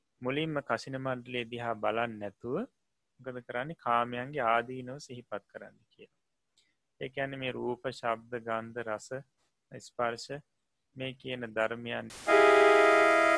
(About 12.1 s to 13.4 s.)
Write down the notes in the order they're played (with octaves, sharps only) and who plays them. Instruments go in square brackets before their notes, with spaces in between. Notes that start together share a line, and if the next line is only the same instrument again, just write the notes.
[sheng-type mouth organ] E4 D#5 F5 [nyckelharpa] G4 G#4